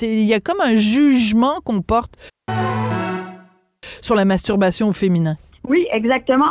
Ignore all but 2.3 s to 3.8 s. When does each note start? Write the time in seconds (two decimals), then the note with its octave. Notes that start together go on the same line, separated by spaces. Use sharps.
2.48 A2 F#4
2.62 C5
2.69 A2 B4
2.90 F#3 E4